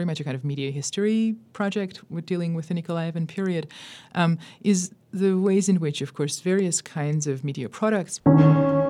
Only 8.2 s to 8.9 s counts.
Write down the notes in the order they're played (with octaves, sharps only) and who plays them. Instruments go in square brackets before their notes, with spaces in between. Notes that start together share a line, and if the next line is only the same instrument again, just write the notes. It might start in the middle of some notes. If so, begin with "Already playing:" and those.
[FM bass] D#3 [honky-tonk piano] C#4